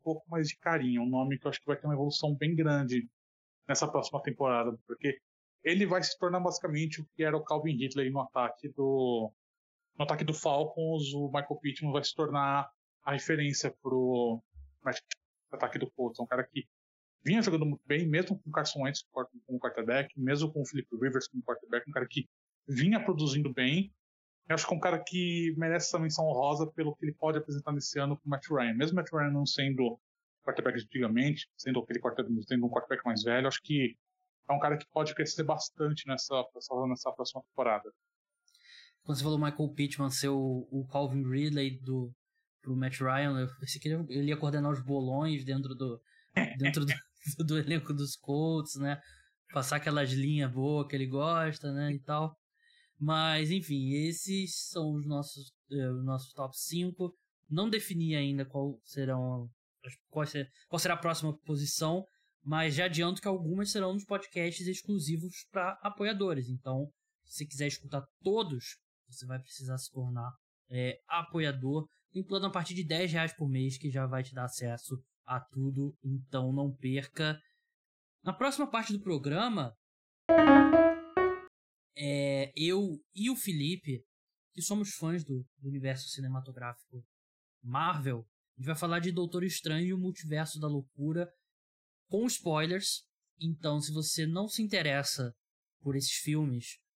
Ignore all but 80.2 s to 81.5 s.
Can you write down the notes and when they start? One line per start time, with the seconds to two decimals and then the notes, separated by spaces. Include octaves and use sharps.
80.29 E4
80.38 D#4
80.47 C#4
80.55 D#4
80.73 E4
81.17 F#4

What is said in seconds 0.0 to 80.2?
pouco mais de carinho. Um nome que eu acho que vai ter uma evolução bem grande nessa próxima temporada, porque ele vai se tornar basicamente o que era o Calvin Ridley no ataque do no ataque do Falcons, o Michael Pittman vai se tornar a referência pro ataque do Colts. É um cara que vinha jogando muito bem, mesmo com o Carson Wentz como quarterback, mesmo com o Philip Rivers como quarterback, um cara que vinha produzindo bem. Eu acho que é um cara que merece essa menção honrosa pelo que ele pode apresentar nesse ano com o Matt Ryan. Mesmo o Matt Ryan não sendo quarterback de antigamente, sendo aquele quarterback, sendo um quarterback mais velho, acho que é um cara que pode crescer bastante nessa, nessa próxima temporada. Quando você falou Michael Pittman ser o, o Calvin Ridley do pro Matt Ryan, eu pensei que ele ia coordenar os bolões dentro do dentro do, do elenco dos Colts, né? Passar aquelas linhas boas que ele gosta, né, e tal. Mas, enfim, esses são os nossos, eh, os nossos top 5. Não defini ainda qual serão qual será, qual será a próxima posição, mas já adianto que algumas serão nos podcasts exclusivos para apoiadores. Então, se você quiser escutar todos, você vai precisar se tornar é, apoiador. Tem plano a partir de 10 reais por mês que já vai te dar acesso a tudo. Então, não perca. Na próxima parte do programa,